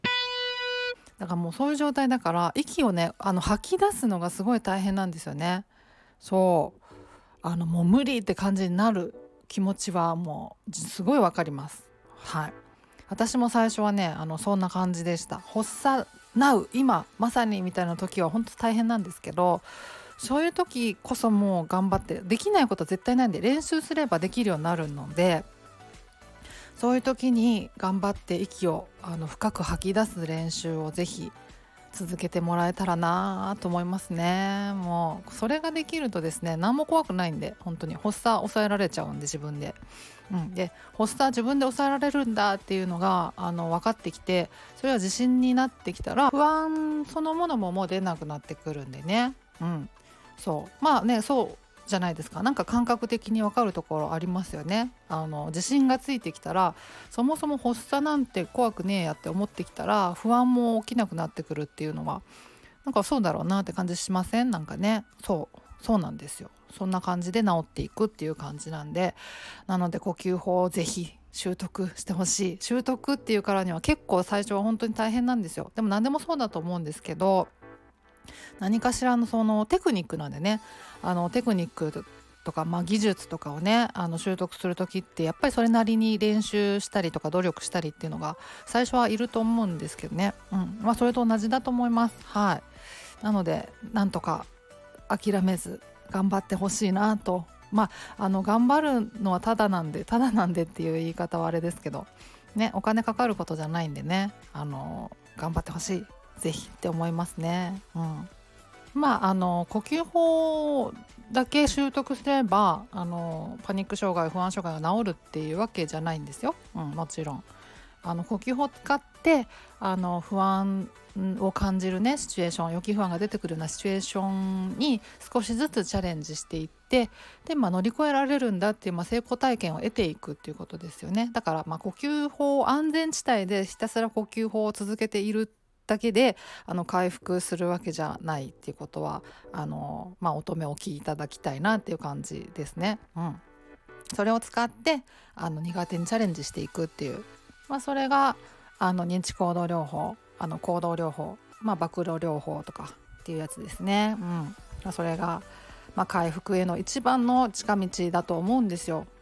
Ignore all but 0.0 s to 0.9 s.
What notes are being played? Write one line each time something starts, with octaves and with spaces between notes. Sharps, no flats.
B4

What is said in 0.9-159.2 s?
だからもうそういう状態だから息をねあの吐き出すのがすごい大変なんですよね。そう。あのもう無理って感じになる気持ちはもうすごいわかります。はい。私も最初はねあのそんな感じでした。発作なう今まさにみたいな時は本当大変なんですけどそういう時こそもう頑張ってできないことは絶対ないんで練習すればできるようになるのでそういう時に頑張って息をあの深く吐き出す練習をぜひ続けてもらえたらなと思いますね。もうそれができるとですね何も怖くないんで本当に発作抑えられちゃうんで自分で、うん、で発作自分で抑えられるんだっていうのがあの分かってきてそれは自信になってきたら不安そのものももう出なくなってくるんでね。うん。そう。まあねそうじゃないですか。なんか感覚的に分かるところありますよね。あの自信がついてきたらそもそも発作なんて怖くねえやって思ってきたら不安も起きなくなってくるっていうのはなんかそうだろうなって感じしません？なんかね。そう。そうなんですよ。そんな感じで治っていくっていう感じなんで。なので呼吸法をぜひ習得してほしい。習得っていうからには結構最初は本当に大変なんですよ。でも何でもそうだと思うんですけど何かしらのそのテクニックなんでね。あのテクニックとか、まあ、技術とかをねあの習得する時ってやっぱりそれなりに練習したりとか努力したりっていうのが最初はいると思うんですけどね、うん。まあ、それと同じだと思います。はい。なのでなんとか諦めず頑張ってほしいなと。まああの頑張るのはただなんでただなんでっていう言い方はあれですけどねお金かかることじゃないんでねあの頑張ってほしい。ぜひって思いますね。うん、まああの呼吸法だけ習得すればあのパニック障害不安障害が治るっていうわけじゃないんですよ、うん、もちろん。あの呼吸法を使ってあの不安を感じるねシチュエーション予期不安が出てくるようなシチュエーションに少しずつチャレンジしていってで、まあ、乗り越えられるんだっていう、まあ、成功体験を得ていくっていうことですよねだから、まあ、呼吸法安全地帯でひたすら呼吸法を続けているだけであの回復するわけじゃないっていうことはあの、まあ、乙女お聞きいただきたいなっていう感じですね。うん、それを使ってあの苦手にチャレンジしていくっていう、まあ、それがあの認知行動療法あの行動療法、まあ、暴露療法とかっていうやつですね。うんまあ、それが、まあ、回復への一番の近道だと思うんですよ。